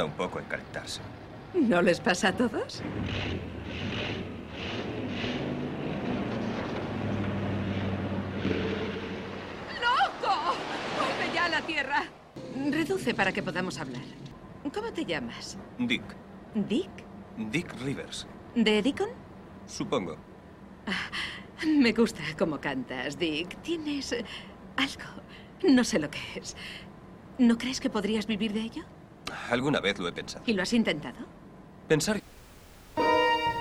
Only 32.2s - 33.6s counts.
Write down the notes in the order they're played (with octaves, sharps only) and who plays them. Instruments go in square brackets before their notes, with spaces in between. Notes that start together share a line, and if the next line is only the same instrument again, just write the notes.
[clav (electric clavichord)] D#4 B4 D#5 [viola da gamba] A#4 [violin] A#5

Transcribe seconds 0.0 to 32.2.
un poco en calentarse. ¿No les pasa a todos? ¡Loco! ¡Vuelve ya a la tierra! Reduce para que podamos hablar. ¿Cómo te llamas? Dick. ¿Dick? Dick Rivers. ¿De Deacon? Supongo. Me gusta cómo cantas, Dick. Tienes eh, algo. No sé lo que es. ¿No crees que podrías vivir de ello? Alguna vez lo he pensado. ¿Y lo has intentado? Pensar